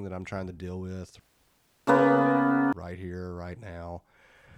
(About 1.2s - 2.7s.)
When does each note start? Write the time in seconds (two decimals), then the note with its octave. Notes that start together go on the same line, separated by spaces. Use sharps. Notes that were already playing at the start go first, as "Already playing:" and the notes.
1.87 C#3 A#3 B3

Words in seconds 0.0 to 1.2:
that I'm trying to deal with